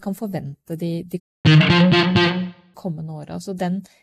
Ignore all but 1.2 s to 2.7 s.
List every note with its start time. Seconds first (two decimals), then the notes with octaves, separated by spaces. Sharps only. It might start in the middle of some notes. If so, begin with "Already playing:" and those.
1.46 D#3
1.70 F3
1.93 F3
2.17 F3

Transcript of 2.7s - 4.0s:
kommende åra. Så den